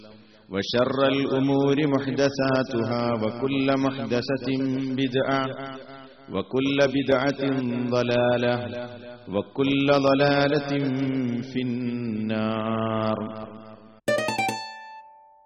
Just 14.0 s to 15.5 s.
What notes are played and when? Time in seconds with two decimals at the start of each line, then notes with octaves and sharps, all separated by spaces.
14.08 D5
14.18 D#5
14.28 A5
14.38 G5
14.48 A5